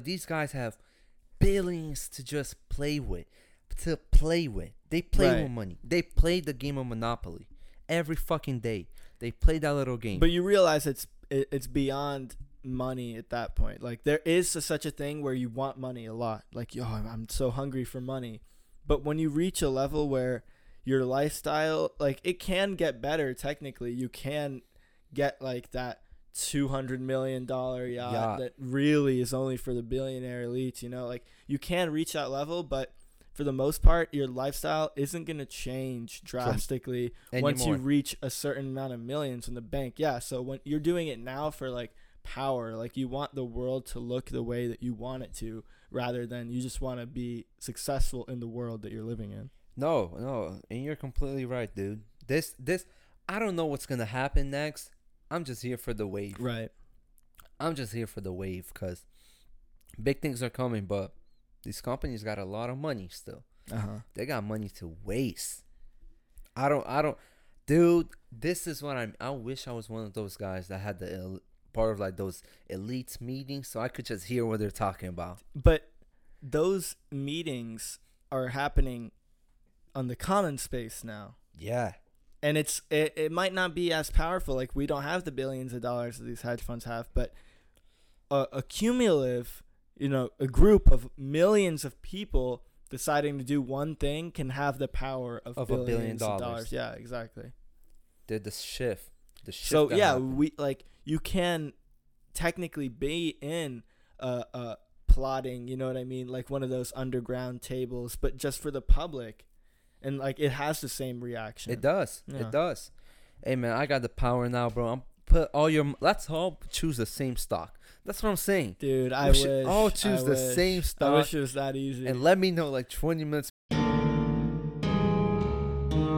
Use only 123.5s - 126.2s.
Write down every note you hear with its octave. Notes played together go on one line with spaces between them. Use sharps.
A1 D3 D#3 A#3 A#4 D6
D1 E3 G3 G#3
C#2
D#3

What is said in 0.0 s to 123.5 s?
these guys have billions to just play with, to play with. They play Right. with money. They play the game of Monopoly every fucking day. They play that little game. But you realize it's it, it's beyond money at that point. Like there is a, such a thing where you want money a lot. Like yo, I'm, I'm so hungry for money. But when you reach a level where your lifestyle, like it can get better. Technically, you can get like that two hundred million dollar yacht Yacht. that really is only for the billionaire elites. You know, like you can reach that level, but for the most part, your lifestyle isn't going to change drastically once you reach a certain amount of millions in the bank. Yeah, so when you're doing it now for like power, like you want the world to look the way that you want it to rather than you just want to be successful in the world that you're living in. No, no, and you're completely right, dude. This, this, I don't know what's gonna happen next. I'm just here for the wave. Right. I'm just here for the wave because big things are coming, but these companies got a lot of money still. Uh-huh. They got money to waste. I don't, I don't, dude. This is what I'm. I wish I was one of those guys that had the el- part of like those elites meetings, so I could just hear what they're talking about. But those meetings are happening on the common space now. Yeah, and it's it, it might not be as powerful like we don't have the billions of dollars that these hedge funds have but a, a cumulative you know a group of millions of people deciding to do one thing can have the power of, Of a billion billions of dollars. yeah exactly did the shift. The shift. so yeah happened. we like you can technically be in a, a plotting you know what i mean like one of those underground tables but just for the public and like it has the same reaction It does. Yeah. It does. Hey man, I got the power now, bro. I'm put all your. Let's all choose the same stock. That's what I'm saying. Dude, I We should wish. all choose I the wish. same I stock. wish it was that easy. And let me know like 20 minutes